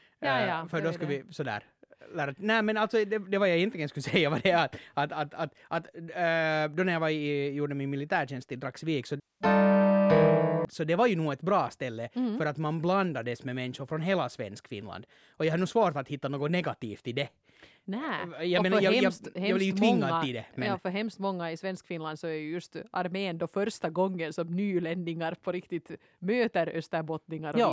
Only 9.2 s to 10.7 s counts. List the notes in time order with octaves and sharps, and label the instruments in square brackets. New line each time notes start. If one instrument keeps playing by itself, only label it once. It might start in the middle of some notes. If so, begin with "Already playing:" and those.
[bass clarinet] G3 [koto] D#4 F4 A4
[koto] D#3 E3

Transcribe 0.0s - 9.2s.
Ja, Eh, ja, för det då det. vi sådär lära Nej men alltså det, det var jag egentligen skulle säga var det att, att, att, att, att eh, då när jag var i, gjorde min militärtjänst i Dragsvik så,